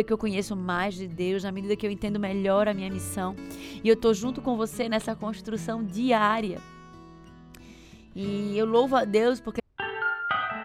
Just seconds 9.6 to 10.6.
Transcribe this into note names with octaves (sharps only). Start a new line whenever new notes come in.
G4 A4
F6
E5 F#5 G5 D#6
G#3 A3 E5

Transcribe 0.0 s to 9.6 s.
que eu conheço mais de Deus, na medida que eu entendo melhor a minha missão. E eu estou junto com você nessa construção diária. E eu louvo a Deus porque